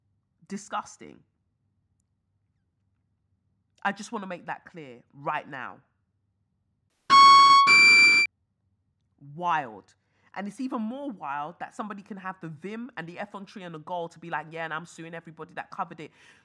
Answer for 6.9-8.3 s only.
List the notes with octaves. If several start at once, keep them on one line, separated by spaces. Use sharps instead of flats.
C#6
D7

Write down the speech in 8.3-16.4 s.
Wild. And it's even more wild that somebody can have the vim and the effrontery and the goal to be like, yeah, and I'm suing everybody that covered it.